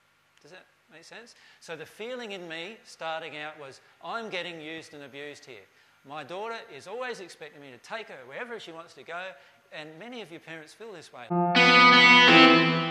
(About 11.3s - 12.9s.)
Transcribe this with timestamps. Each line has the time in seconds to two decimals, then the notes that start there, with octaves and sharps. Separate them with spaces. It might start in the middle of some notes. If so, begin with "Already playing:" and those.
Already playing: F3
11.56 B3
11.92 B3
12.28 E3 C4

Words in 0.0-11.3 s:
Does that make sense? So the feeling in me starting out was, I'm getting used and abused here. My daughter is always expecting me to take her wherever she wants to go, and many of your parents feel this way.